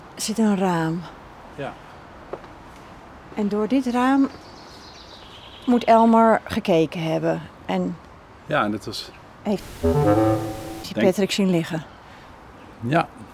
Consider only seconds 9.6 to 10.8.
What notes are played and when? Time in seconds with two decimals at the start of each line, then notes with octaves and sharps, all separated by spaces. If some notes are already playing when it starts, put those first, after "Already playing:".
9.83 E2
9.94 D3
10.05 G#2
10.15 A2